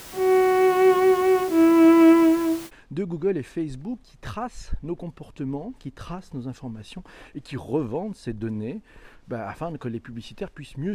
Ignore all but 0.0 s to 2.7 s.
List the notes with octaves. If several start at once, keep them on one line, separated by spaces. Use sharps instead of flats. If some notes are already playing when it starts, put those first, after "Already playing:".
F#4
E4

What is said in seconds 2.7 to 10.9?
de Google et Facebook qui tracent nos comportements, qui tracent nos informations et qui revendent ces données bah, afin que les publicitaires puissent mieux